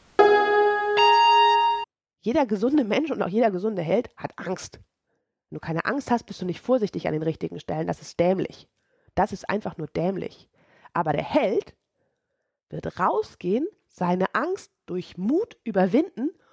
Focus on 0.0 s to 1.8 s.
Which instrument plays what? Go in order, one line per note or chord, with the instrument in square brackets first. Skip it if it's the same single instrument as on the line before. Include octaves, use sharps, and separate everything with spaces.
[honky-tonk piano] G#4
[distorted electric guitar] A#5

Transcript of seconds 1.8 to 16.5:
Jeder gesunde Mensch und auch jeder gesunde Held hat Angst. Wenn du keine Angst hast, bist du nicht vorsichtig an den richtigen Stellen. Das ist dämlich. Das ist einfach nur dämlich. Aber der Held wird rausgehen, seine Angst durch Mut überwinden